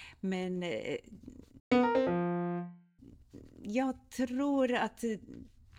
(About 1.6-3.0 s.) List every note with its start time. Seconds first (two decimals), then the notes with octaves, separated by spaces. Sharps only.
1.71 B3
1.83 A#4
1.95 C4
2.07 F3